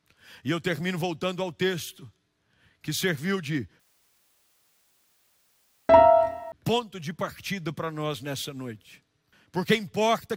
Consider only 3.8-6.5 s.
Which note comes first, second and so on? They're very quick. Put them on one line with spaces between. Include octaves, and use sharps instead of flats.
E5 A#5 F5